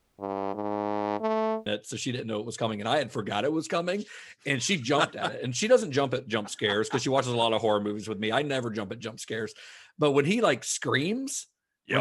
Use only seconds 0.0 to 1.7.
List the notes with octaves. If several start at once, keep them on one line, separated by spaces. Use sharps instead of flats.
G2
G#2
A3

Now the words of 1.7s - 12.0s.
it, so she didn't know it was coming, and I had forgot it was coming, and she jumped at it. And she doesn't jump at jump scares because she watches a lot of horror movies with me. I never jump at jump scares, but when he like screams, when